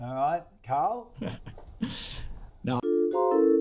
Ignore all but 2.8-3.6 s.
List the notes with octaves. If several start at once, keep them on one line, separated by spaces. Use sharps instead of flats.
D4 F4 A4
F#4 G#4 C5 F5 A#5 C6
C#4 E4 A4 A#4